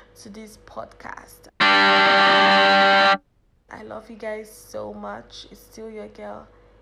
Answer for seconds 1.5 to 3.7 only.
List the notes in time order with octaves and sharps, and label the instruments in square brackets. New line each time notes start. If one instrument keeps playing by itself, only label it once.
[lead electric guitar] G3 D4